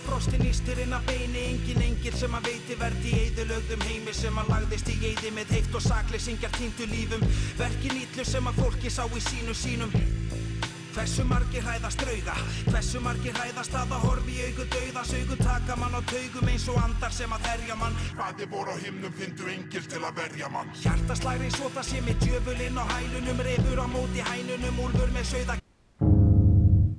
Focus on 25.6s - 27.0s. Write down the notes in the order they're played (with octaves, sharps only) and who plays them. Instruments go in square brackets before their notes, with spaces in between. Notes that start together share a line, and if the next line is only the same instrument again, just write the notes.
[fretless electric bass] F#1 D#2 G#2 C#3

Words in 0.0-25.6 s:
og frostin ístir inn að beini. Engin engil sem að veiti verði í eðilögðum heimi sem að lagðist í eði með heift og sakleysingjar týndu lífum. Verkin ítlu sem að fólki sá í sínu sínum Hversu margir hræðast drauga? Hversu margir hræðast að að horfi í augu dauðas augu taka mann á taugum eins og andar sem að herja mann. Hvaði voru á himnum fyndu engil til að verja mann. Hjartaslæri svo það sé með djöfulinn á hælunum Refur á móti hænunum, úlfur með sögða